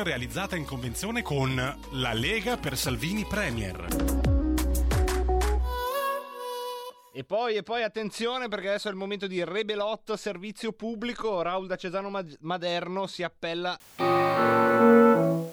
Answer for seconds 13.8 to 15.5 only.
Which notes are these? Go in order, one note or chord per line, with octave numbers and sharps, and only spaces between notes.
C#4 F4 G4 D#5
A#2 A4 B4
A#3
E3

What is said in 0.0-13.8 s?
realizzata in convenzione con La Lega per Salvini Premier. E poi, e poi attenzione perché adesso è il momento di Rebelot, servizio pubblico. Raul da Cesano Ma- Maderno si appella